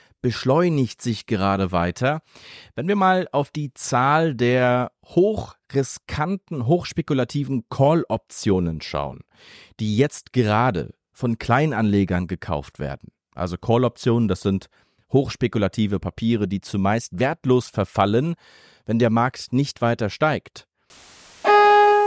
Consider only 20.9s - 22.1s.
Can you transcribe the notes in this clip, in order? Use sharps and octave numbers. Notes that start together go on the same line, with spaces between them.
G#4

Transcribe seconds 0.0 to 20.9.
beschleunigt sich gerade weiter. Wenn wir mal auf die Zahl der hochriskanten, hochspekulativen Call-Optionen schauen, die jetzt gerade von Kleinanlegern gekauft werden. Also Call-Optionen, das sind hochspekulative Papiere, die zumeist wertlos verfallen, wenn der Markt nicht weiter steigt.